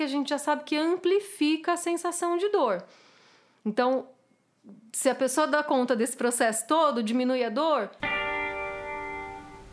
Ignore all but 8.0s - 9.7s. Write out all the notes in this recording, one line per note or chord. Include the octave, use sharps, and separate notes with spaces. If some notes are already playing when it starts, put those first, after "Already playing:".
D4 G4 A#4